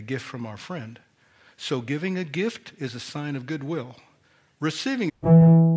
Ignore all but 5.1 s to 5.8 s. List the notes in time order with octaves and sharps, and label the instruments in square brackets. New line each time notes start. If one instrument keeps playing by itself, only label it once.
[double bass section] E3